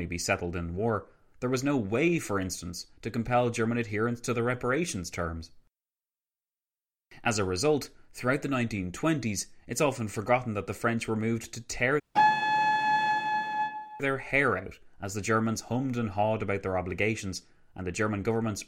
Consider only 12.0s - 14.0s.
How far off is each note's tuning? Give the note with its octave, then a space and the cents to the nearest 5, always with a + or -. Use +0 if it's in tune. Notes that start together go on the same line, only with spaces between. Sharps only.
A5 -45